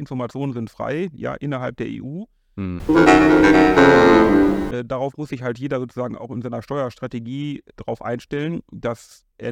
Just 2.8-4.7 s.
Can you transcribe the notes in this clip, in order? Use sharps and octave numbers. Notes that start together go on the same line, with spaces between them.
D#3
F2 E3
F#2 D#3
F#2
F2
G2
F#2
F2 C#3
A#2
A2
G2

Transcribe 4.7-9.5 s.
Äh, darauf muss sich halt jeder sozusagen auch in seiner Steuerstrategie darauf einstellen, dass er